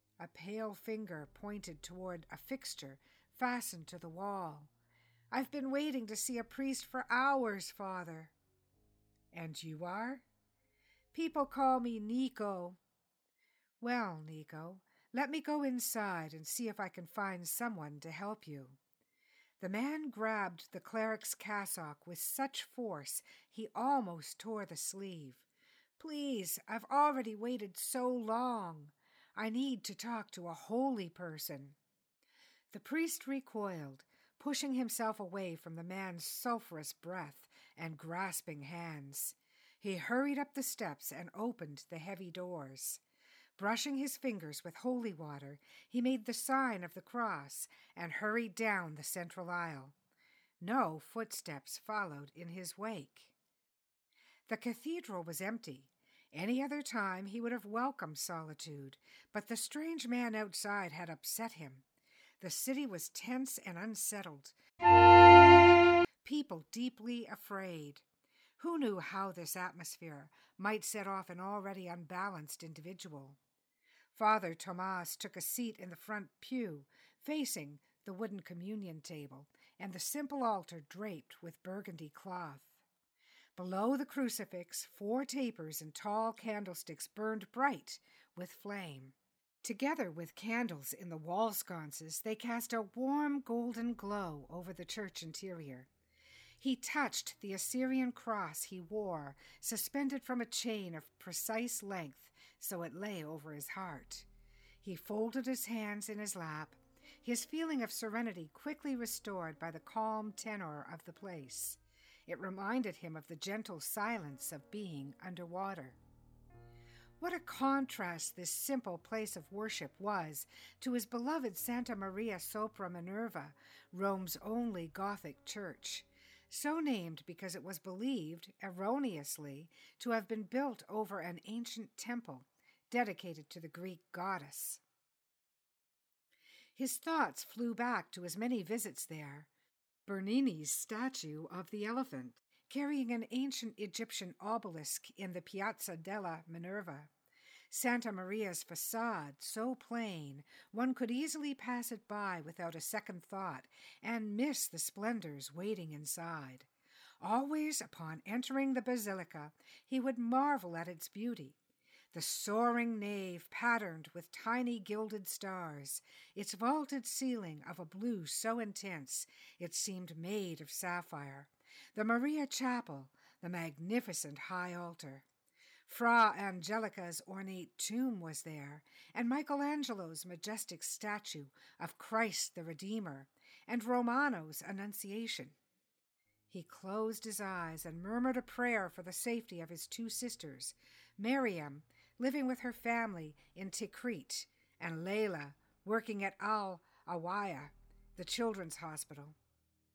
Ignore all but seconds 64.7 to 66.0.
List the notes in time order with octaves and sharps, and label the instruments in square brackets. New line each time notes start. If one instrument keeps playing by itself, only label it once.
[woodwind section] F#2 A5 [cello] F4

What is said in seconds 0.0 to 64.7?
A pale finger pointed toward a fixture fastened to the wall. I've been waiting to see a priest for hours, Father. And you are? People call me Nico. Well, Nico, let me go inside and see if I can find someone to help you. The man grabbed the cleric's cassock with such force he almost tore the sleeve. Please, I've already waited so long. I need to talk to a holy person. The priest recoiled, pushing himself away from the man's sulphurous breath and grasping hands. He hurried up the steps and opened the heavy doors. Brushing his fingers with holy water, he made the sign of the cross and hurried down the central aisle. No footsteps followed in his wake. The cathedral was empty. Any other time he would have welcomed solitude, but the strange man outside had upset him. The city was tense and unsettled,